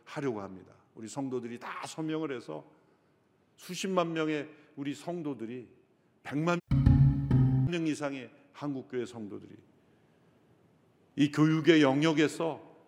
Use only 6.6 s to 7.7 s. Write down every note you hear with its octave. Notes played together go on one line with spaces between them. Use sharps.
C#3
C#3
C3